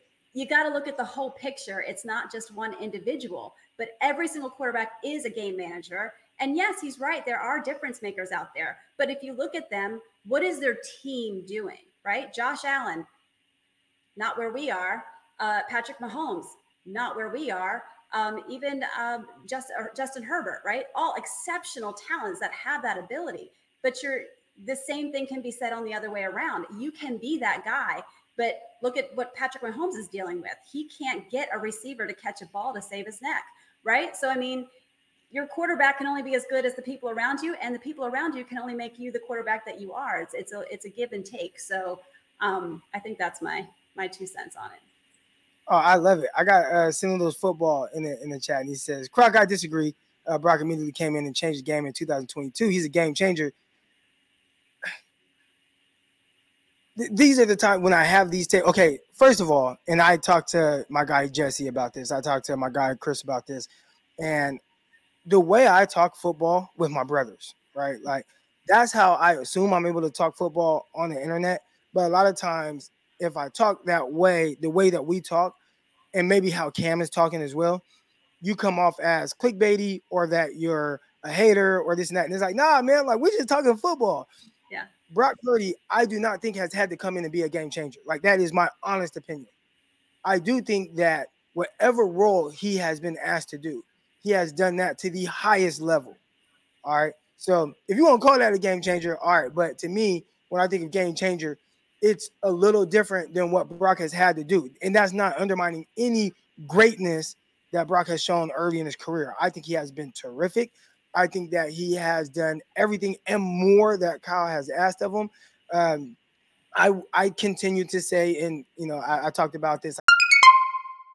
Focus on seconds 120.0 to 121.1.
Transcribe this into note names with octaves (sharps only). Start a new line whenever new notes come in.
F6
D#7
C#7
C6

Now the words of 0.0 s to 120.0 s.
you got to look at the whole picture. It's not just one individual, but every single quarterback is a game manager. And yes, he's right. There are difference makers out there. But if you look at them, what is their team doing? Right? Josh Allen, not where we are. Uh, Patrick Mahomes, not where we are. Um, even um, just, Justin Herbert, right? All exceptional talents that have that ability. But you're the same thing can be said on the other way around. You can be that guy, but look at what Patrick Mahomes is dealing with. He can't get a receiver to catch a ball to save his neck, right? So I mean, your quarterback can only be as good as the people around you, and the people around you can only make you the quarterback that you are. It's it's a it's a give and take. So um, I think that's my my two cents on it. Oh, I love it. I got uh those football in the in the chat, and he says, Croc, I disagree. Uh, Brock immediately came in and changed the game in 2022. He's a game changer. these are the time when I have these. Ta- okay, first of all, and I talked to my guy Jesse about this. I talked to my guy Chris about this, and the way I talk football with my brothers, right? Like that's how I assume I'm able to talk football on the internet. But a lot of times, if I talk that way, the way that we talk, and maybe how Cam is talking as well, you come off as clickbaity or that you're a hater or this and that. And it's like, nah, man, like we're just talking football. Yeah. Brock Purdy, I do not think has had to come in and be a game changer. Like that is my honest opinion. I do think that whatever role he has been asked to do, he has done that to the highest level. All right. So if you want to call that a game changer, all right. But to me, when I think of game changer, it's a little different than what Brock has had to do. And that's not undermining any greatness that Brock has shown early in his career. I think he has been terrific. I think that he has done everything and more that Kyle has asked of him. Um, I I continue to say, and you know, I, I, talked about this.